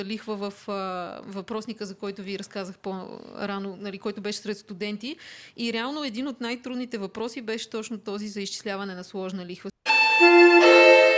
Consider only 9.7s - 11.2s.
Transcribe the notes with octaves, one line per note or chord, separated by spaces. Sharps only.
A5
F4
A4 C5 D#5